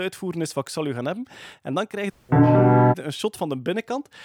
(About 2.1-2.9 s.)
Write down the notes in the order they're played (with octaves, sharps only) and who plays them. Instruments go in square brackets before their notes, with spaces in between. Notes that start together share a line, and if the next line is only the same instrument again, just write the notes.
[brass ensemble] B2 [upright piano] D3
[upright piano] G3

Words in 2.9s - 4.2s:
je een shot van de binnenkant.